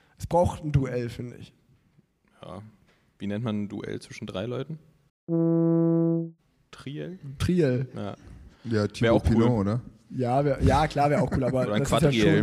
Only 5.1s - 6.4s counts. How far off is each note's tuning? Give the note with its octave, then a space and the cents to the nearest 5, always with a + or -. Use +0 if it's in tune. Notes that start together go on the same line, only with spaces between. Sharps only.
E3 +10